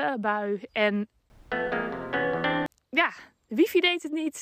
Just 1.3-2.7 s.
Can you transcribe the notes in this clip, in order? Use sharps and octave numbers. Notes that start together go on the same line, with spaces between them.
F2 A3 B3
F2 G#3 A#3
C3
E2 B3 C#4
E2
C4 D4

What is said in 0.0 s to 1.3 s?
bui. En